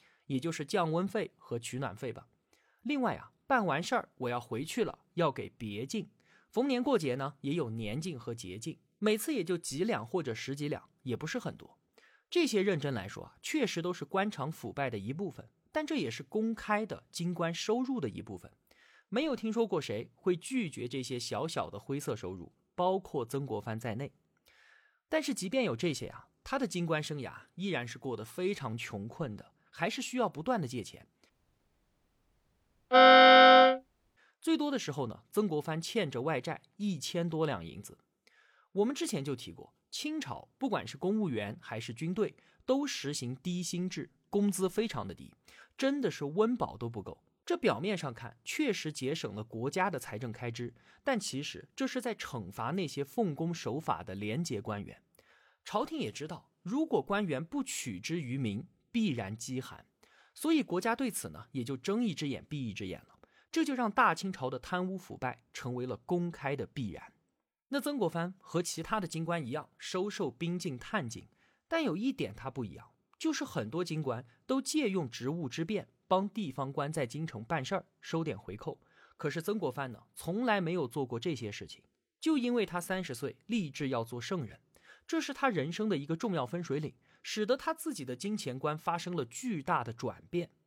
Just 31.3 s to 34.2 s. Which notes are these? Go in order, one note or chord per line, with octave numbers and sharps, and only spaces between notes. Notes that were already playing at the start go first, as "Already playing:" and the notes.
C4 F#5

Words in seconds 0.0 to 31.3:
也就是降温费和取暖费吧。另外啊，办完事儿我要回去了，要给别进。逢年过节呢，也有年进和节进，每次也就几两或者十几两，也不是很多。这些认真来说啊，确实都是官场腐败的一部分，但这也是公开的京官收入的一部分。没有听说过谁会拒绝这些小小的灰色收入，包括曾国藩在内。但是即便有这些啊，他的京官生涯依然是过得非常穷困的，还是需要不断的借钱。